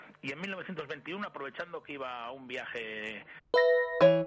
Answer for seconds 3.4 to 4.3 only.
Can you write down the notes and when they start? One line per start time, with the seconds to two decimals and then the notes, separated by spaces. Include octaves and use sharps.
3.54 B4 E5 A#6
4.01 E3 C#5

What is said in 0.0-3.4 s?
y en 1921, aprovechando que iba a un viaje